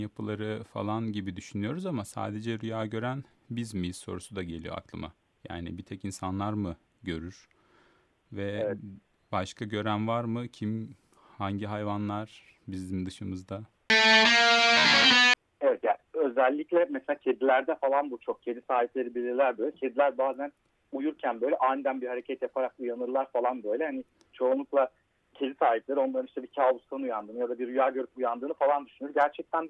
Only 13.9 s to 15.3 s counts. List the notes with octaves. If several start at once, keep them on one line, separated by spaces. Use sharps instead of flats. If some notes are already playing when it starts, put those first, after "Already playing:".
Already playing: A3
A#3
D#4
D4
C#4
C4
B3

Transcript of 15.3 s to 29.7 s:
Evet yani özellikle mesela kedilerde falan bu çok. Kedi sahipleri bilirler böyle. Kediler bazen uyurken böyle aniden bir hareket yaparak uyanırlar falan böyle. Hani çoğunlukla kedi sahipleri onların işte bir kabustan uyandığını ya da bir rüya görüp uyandığını falan düşünür. Gerçekten